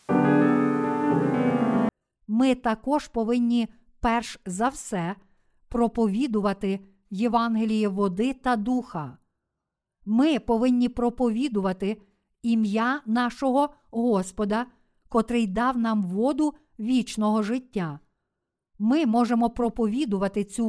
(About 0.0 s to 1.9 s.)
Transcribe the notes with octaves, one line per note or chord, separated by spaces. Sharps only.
D3 F#3 B3 D4 G4
G#4
A4
D4
D4
C#3 E3 G3 A#3 C#4
C4
B3
A#3
A3
G3